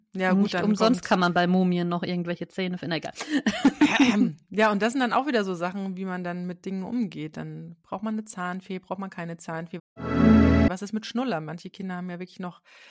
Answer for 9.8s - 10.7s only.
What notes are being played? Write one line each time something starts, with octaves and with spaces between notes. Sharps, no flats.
E2 B2 A3 C#4 E5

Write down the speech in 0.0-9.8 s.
Ja, gut, nicht umsonst kommt- kann man bei Mumien noch irgendwelche Zähne finden. Egal. Ja, und das sind dann auch wieder so Sachen, wie man dann mit Dingen umgeht. Dann braucht man eine Zahnfee, braucht man keine Zahnfee.